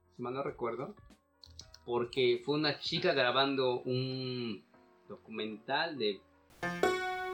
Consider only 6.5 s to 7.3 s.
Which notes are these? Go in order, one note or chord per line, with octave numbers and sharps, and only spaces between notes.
F3
F#4